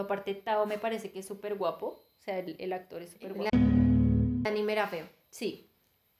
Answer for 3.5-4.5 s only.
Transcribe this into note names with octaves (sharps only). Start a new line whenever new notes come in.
D2 A2 G#3 B3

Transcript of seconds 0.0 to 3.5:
Aparte, Tao me parece que es súper guapo. O sea, el, el actor es súper El guapo.